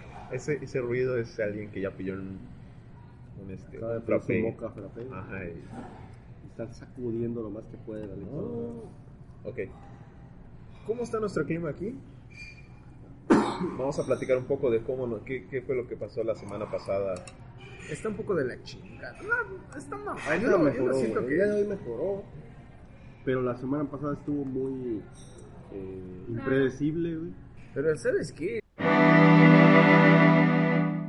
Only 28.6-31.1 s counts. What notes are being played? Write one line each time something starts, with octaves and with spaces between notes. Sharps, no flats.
E3 G3 B3 D4